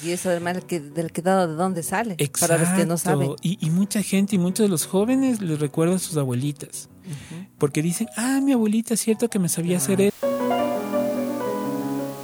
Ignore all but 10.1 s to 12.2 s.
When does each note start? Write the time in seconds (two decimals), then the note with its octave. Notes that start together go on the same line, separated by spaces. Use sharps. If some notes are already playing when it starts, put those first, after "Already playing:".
10.23 B2 C#5
10.40 B2 B4
10.50 F5
10.58 D4 D5
10.75 G#3
10.93 B2 D5
11.11 B2
11.17 C#5
11.28 D4
11.40 B4
11.46 G#3
11.64 C#3
11.81 C#3
11.99 C#4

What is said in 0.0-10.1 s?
Y eso además que, del quedado de dónde sale, Exacto. para los que no saben. Y, y mucha gente y muchos de los jóvenes les recuerdan a sus abuelitas. Porque dicen, ah, mi abuelita es cierto que me sabía hacer Claro.